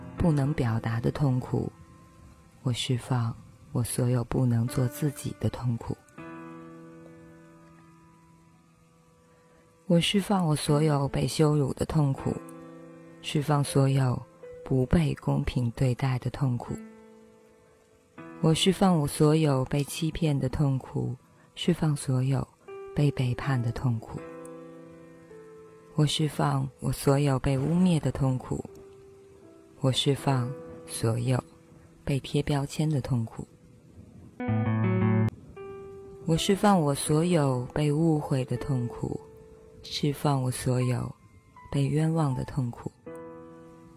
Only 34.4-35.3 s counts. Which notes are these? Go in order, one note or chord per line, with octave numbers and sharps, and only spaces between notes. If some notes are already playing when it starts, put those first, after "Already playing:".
Already playing: B3
A2
A2
F#3
A2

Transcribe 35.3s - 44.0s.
我释放我所有被误会的痛苦，释放我所有被冤枉的痛苦，